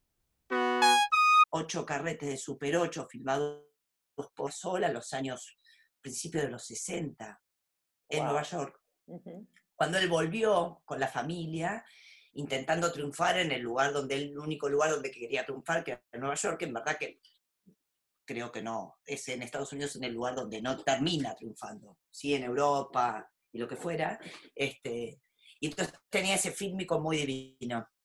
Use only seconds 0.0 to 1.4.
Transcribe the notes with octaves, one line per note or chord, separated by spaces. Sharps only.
B3 F#4
G#5
D#6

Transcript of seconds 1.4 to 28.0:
ocho carretes de Super 8 filmados por Sola en los años, principios de los 60, en Nueva York cuando él volvió con la familia, intentando triunfar en el lugar donde el único lugar donde quería triunfar, que era Nueva York, en verdad que creo que no, es en Estados Unidos en el lugar donde no termina triunfando, sí, en Europa y lo que fuera, este, y entonces tenía ese fílmico muy divino,